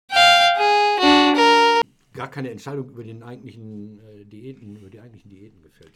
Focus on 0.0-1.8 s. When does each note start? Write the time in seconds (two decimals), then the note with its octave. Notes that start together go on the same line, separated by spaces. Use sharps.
0.11 F5 G5
0.56 G#4
0.99 D4 F#4
1.35 A#4